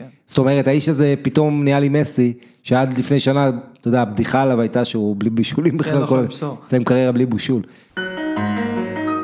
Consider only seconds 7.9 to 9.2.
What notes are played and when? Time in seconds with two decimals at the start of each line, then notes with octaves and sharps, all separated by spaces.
7.97 F#3 F#6
8.17 D#4
8.36 G#2
8.56 A#3
8.76 F#3
8.96 D#4
9.07 D#6